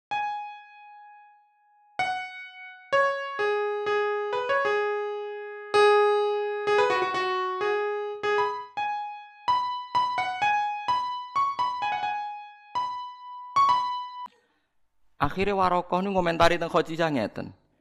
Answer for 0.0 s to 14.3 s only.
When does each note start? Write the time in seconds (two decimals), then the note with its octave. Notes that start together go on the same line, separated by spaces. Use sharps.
0.11 G#5
1.99 F#5
2.93 C#5
3.39 G#4
3.86 G#4
4.33 B4
4.49 C#5
4.65 G#4
5.74 G#4
6.67 G#4
6.78 B4
6.90 F#4
7.02 F#4
7.14 F#4
7.61 G#4
8.23 G#4
8.38 B5
8.77 G#5
9.48 B5
9.95 B5
10.18 F#5
10.42 G#5
10.88 B5
11.36 C#6
11.59 B5
11.82 G#5
11.92 F#5
12.03 G#5
12.75 B5
13.56 C#6
13.69 B5